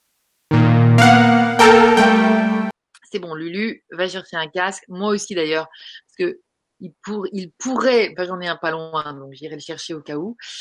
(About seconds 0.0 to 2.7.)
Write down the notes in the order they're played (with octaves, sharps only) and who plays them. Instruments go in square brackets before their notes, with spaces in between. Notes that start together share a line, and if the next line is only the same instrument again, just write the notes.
[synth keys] A#2 D#3
[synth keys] A#3 B3 [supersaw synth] F5 F#5
[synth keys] A#3 [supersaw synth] A4 A#4 G5
[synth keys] G3 A3 [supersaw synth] G5